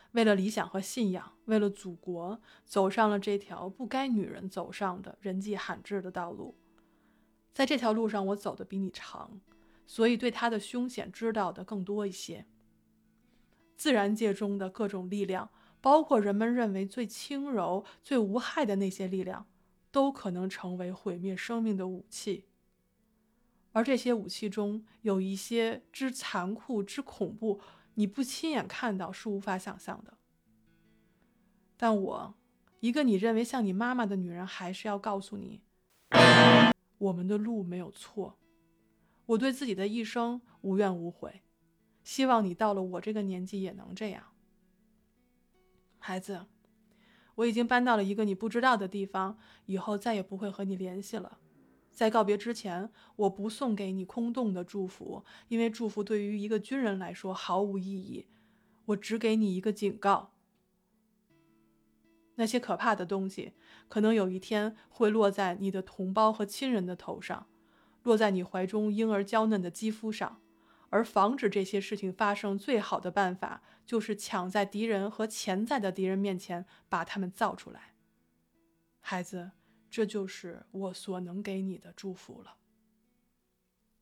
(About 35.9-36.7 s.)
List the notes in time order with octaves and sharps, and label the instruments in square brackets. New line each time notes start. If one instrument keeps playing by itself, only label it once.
[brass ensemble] B2 [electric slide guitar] D3 A#3 D#5 [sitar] E3 F3 D4